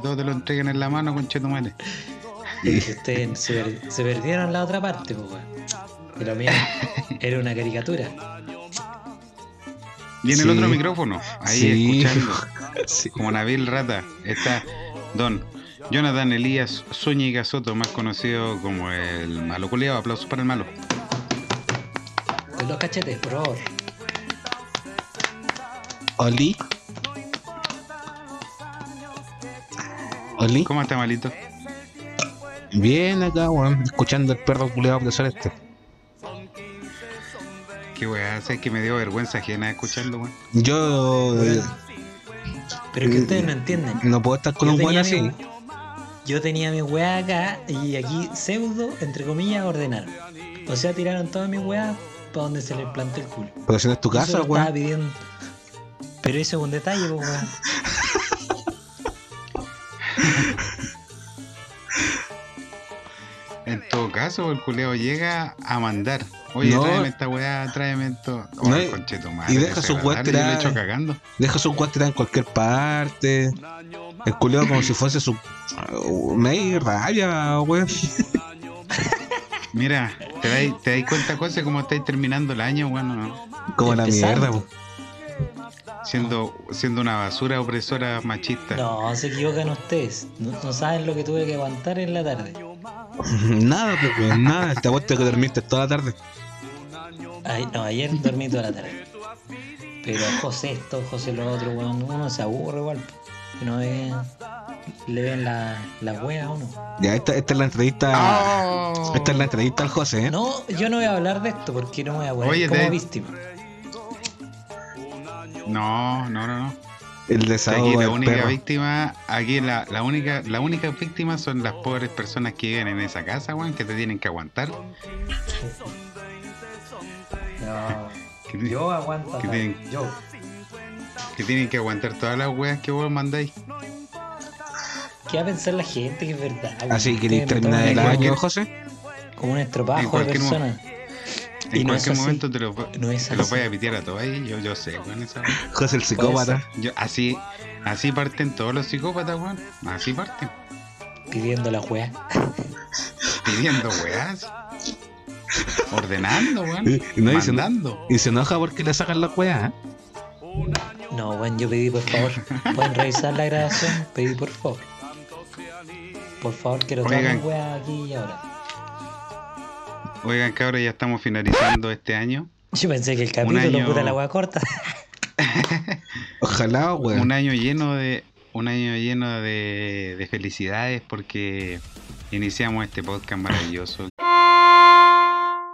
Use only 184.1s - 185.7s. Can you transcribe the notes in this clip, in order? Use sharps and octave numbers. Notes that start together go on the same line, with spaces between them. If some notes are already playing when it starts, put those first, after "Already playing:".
F4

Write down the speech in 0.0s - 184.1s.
todo te lo entreguen en la mano con chetumales. Es que ustedes se, per- se perdieron la otra parte, pues. Pero mira, era una caricatura. Y en el otro micrófono, ahí Sí. escuchando, Sí. como Nabil Rata, está Don Jonathan Elías Zúñiga Soto, más conocido como el malo culeado. Aplausos para el malo. Con los cachetes, por favor. Oli. Oli. ¿Cómo está malito? Bien acá, weón. Escuchando el perro culeado opresor este. Qué weá, sé que me dio vergüenza ajena escucharlo, weón. Yo eh, Pero es que ustedes no entienden. no puedo estar con Yo un weón así. mi- Yo tenía mi weá acá y aquí pseudo, entre comillas, ordenaron. O sea, tiraron todas mis weas para donde se les plantó el culo. Pero si no es tu casa, solo estaba weón. pidiendo. Pero eso es un detalle, pues, weón. En todo caso, el culeo llega a mandar. Oye, No. tráeme esta weá, tráeme esto. No, y- conchetumare, y deja su weá desagradable, Yo le cagando. Deja su weón tirado en cualquier parte. El culeo como si fuese su. Me da rabia, weón. Mira, te dais, te dais cuenta, cosas como estáis terminando el año, bueno, ¿no? Como la Empezando. mierda, weón. Siendo, siendo una basura opresora machista. No, se equivocan ustedes. No, no saben lo que tuve que aguantar en la tarde. Nada, pues, weón, nada. Te apuesto que dormiste toda la tarde. Ay, no, ayer dormí toda la tarde. Pero José esto, José lo otro, weón, uno se aburre igual. Que no ve, le ven la, la wea a uno. Ya, esta, esta es la entrevista. Oh. Esta es la entrevista al José, ¿eh? No, yo no voy a hablar de esto porque no me voy a poner Oye, como te- víctima. No, no, no, no. El desahogo Aquí la única perro. víctima, aquí la, la única, la única víctima son las pobres personas que viven en esa casa, weón, que te tienen que aguantar. No, Que, yo aguanto. ¿Qué acá, tienen? Yo. que tienen que aguantar todas las weas que vos mandáis. ¿Qué va a pensar la gente que es verdad? weón? Así Ustedes me terminar el año, José. Como un estropajo de cualquier mo- personas. En Y no es cualquier así. momento te lo, No es te lo así. voy a pitear a todo ahí, yo, yo sé, weón. José el psicópata. Yo, así, así parten todos los psicópatas, weón. Así parten. Pidiendo la wea. Pidiendo weas. Ordenando, weón. No dicen- mandando. Y se enoja porque le sacan la weá, ¿eh? No, weón, yo pedí por favor. ¿Pueden revisar la grabación? Pedí por favor. Por favor, quiero todas mis weas aquí y ahora. Oigan, cabros, ya estamos finalizando este año. Yo pensé que el capítulo, año- puta la wea corta. Ojalá, weón. Un año lleno de. Un año lleno de, de felicidades porque iniciamos este podcast maravilloso